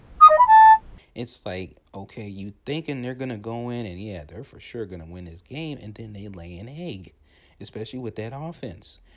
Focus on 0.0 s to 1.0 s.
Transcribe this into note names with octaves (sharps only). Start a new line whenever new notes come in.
D#6
D#5
B5
A5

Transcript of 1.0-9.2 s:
it's like, okay, you thinking they're to go in and yeah, they're for sure to win this game. And then they lay an egg, especially with that offense.